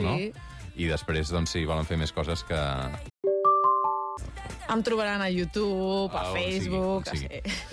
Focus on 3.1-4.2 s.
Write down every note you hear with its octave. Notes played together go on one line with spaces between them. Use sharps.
G4 D5
D6
C6
A5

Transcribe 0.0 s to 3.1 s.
no? I després, doncs, si volen fer més coses que...